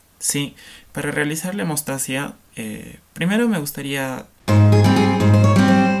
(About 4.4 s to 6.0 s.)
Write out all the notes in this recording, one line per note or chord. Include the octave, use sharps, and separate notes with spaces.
G#2 C5
G#4
G3 C4
G#4
G#2 C5
C5
C#5
G3 C4
C5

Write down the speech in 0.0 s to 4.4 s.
Sí, para realizar la hemostasia, eh, primero me gustaría